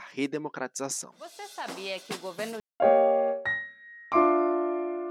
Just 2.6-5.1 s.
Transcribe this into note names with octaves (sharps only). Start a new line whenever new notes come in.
A#3 G4 C#5 D#5 F5
A#6
D4 F4 E5 C6 D6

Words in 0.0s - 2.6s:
redemocratização. Você sabia que o governo